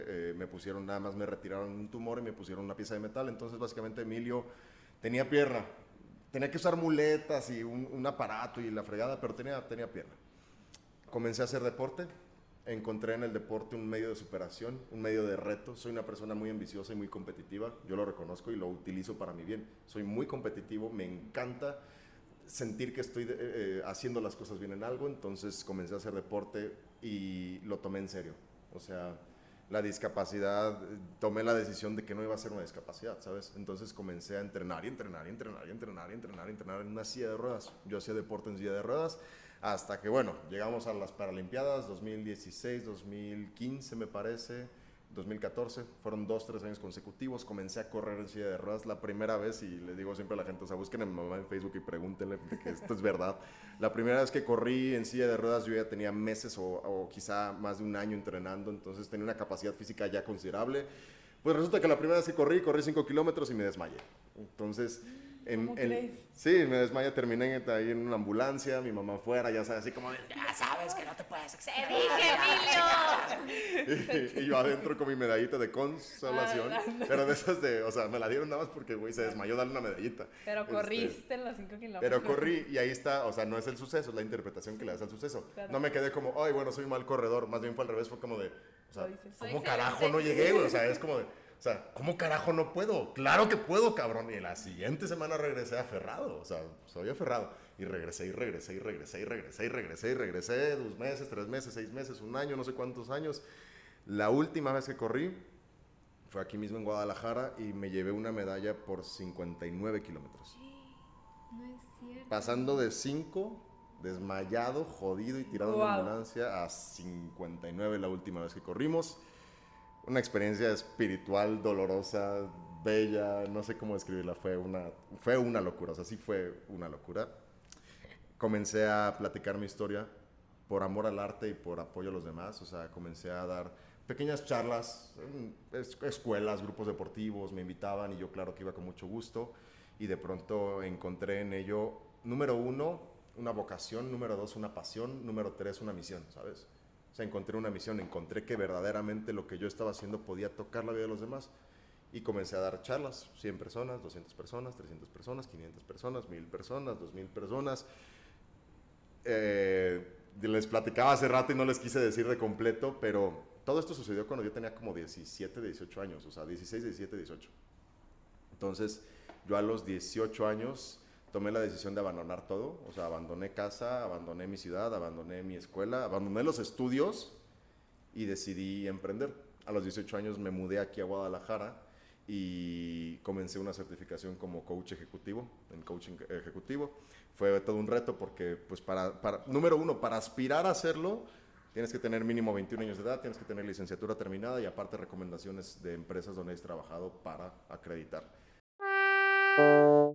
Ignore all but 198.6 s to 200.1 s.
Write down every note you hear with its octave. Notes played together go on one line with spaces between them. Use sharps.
G4
D3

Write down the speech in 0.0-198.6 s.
eh, me pusieron, nada más me retiraron un tumor y me pusieron una pieza de metal. Entonces, básicamente, Emilio tenía pierna. Tenía que usar muletas y un, aparato y la fregada, pero tenía, tenía pierna. Comencé a hacer deporte. Encontré en el deporte un medio de superación, un medio de reto. Soy una persona muy ambiciosa y muy competitiva. Yo lo reconozco y lo utilizo para mi bien. Soy muy competitivo, me encanta sentir que estoy eh, eh, haciendo las cosas bien en algo. Entonces comencé a hacer deporte y lo tomé en serio. O sea, la discapacidad, tomé la decisión de que no iba a ser una discapacidad, ¿sabes? Entonces comencé a entrenar y entrenar y entrenar y entrenar y entrenar y entrenar en una silla de ruedas. Yo hacía deporte en silla de ruedas hasta que, bueno, llegamos a las Paralimpiadas 2016, 2015 me parece, 2014. Fueron dos, tres años consecutivos. Comencé a correr en silla de ruedas la primera vez y le digo siempre a la gente, o sea, busquen a mi mamá en Facebook y pregúntenle que esto es verdad. La primera vez que corrí en silla de ruedas yo ya tenía meses o, o quizá más de un año entrenando, entonces tenía una capacidad física ya considerable. Pues resulta que la primera vez que corrí, corrí 5 kilómetros y me desmayé. Entonces, en, ¿Cómo en- crees? sí, me desmayé, terminé en- ahí en una ambulancia, mi mamá afuera, ya sabes, así como, de, ya sabes que no te puedes exceder. y, y yo adentro con mi medallita de consolación, pero de esas de, o sea, me la dieron nada más porque, güey, se desmayó darle una medallita. Pero Este, corriste en los 5 kilómetros. pero corrí y ahí está, o sea, no es el suceso, es la interpretación que le das al suceso. claro. No me quedé como, ay, bueno, soy un mal corredor, más bien fue al revés, fue como de, o sea. Soy ¿cómo excelente. carajo no llegué, güey? O sea, es como de, o sea, ¿cómo carajo no puedo? Claro que puedo, cabrón. Y la siguiente semana regresé aferrado, o sea, soy aferrado. Y regresé y regresé y regresé y regresé y regresé y regresé, dos meses, tres meses, seis meses, un año, no sé cuántos años. La última vez que corrí fue aquí mismo en Guadalajara y me llevé una medalla por 59 kilómetros. No es cierto. Pasando de 5, desmayado, jodido y tirado en Wow. la ambulancia, a 59 la última vez que corrimos. Una experiencia espiritual, dolorosa, bella, no sé cómo describirla, fue una, fue una locura, o sea, sí fue una locura. Comencé a platicar mi historia por amor al arte y por apoyo a los demás, o sea, comencé a dar pequeñas charlas en es- escuelas, grupos deportivos, me invitaban y yo claro que iba con mucho gusto y de pronto encontré en ello, número uno, una vocación, número dos, una pasión, número tres, una misión, ¿sabes? O sea, encontré una misión, encontré que verdaderamente lo que yo estaba haciendo podía tocar la vida de los demás. Y comencé a dar charlas, 100 personas, 200 personas, 300 personas, 500 personas, 1000 personas, 2000 personas. Eh, les platicaba hace rato y no les quise decir de completo, pero todo esto sucedió cuando yo tenía como 17, 18 años, o sea, 16, 17, 18. Entonces, yo a los 18 años tomé la decisión de abandonar todo, o sea, abandoné casa, abandoné mi ciudad, abandoné mi escuela, abandoné los estudios y decidí emprender. A los 18 años me mudé aquí a Guadalajara y comencé una certificación como coach ejecutivo, en coaching ejecutivo. Fue todo un reto porque, pues, para, para, número uno, para aspirar a hacerlo, tienes que tener mínimo 21 años de edad, tienes que tener licenciatura terminada y aparte recomendaciones de empresas donde has trabajado para acreditar.